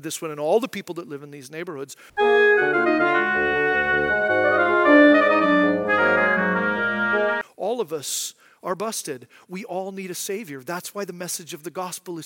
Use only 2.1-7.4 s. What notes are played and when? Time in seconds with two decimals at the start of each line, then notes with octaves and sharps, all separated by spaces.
2.18 A#3 G#4 G#5
2.39 A#3
2.53 G#5
2.58 D3 F#4 F#5
2.72 A#3 F4 F5
2.86 D#4 D#5
2.96 D3 F4 F5
3.15 G#3 F#4 F#5
3.34 D2
3.53 D3
3.72 D2
3.90 D2
4.09 G#3
4.28 G#2 F#4 F#5
4.41 D5
4.47 G#2 D#5
4.56 F4 F5
4.66 G#3
4.85 G#2 D4 D5
5.04 G#2
5.14 D#5
5.21 G#2 D5
5.29 D#4 D#5
5.41 F#3 D4 D5
5.61 G#2
5.80 G#2
5.89 G#4
5.98 F#3 A#3 A#4
6.17 G#3 A#3 G#4
6.36 G#2 F#3 F#4
6.55 G#3 A#3 A#4
6.74 A#2
6.93 G#3
7.12 G#3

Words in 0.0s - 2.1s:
this one and all the people that live in these neighborhoods.